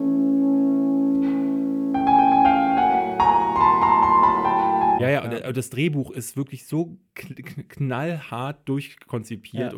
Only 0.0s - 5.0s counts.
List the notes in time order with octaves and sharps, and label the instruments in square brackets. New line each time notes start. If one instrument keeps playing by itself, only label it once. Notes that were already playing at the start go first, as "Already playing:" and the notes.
Already playing: [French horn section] E3 A3 C#4
[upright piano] G5
G#5
G5
G#5
F5 G5
[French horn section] A2 F#3 A#3 [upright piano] F#5 G#5
[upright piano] G#5 A#5
C6
A5 B5
A#5 C6
A#5 C6
A5 B5
G5 A5
G#5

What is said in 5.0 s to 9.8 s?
Ja, ja, ja. das Drehbuch ist wirklich so knallhart durchkonzipiert ja.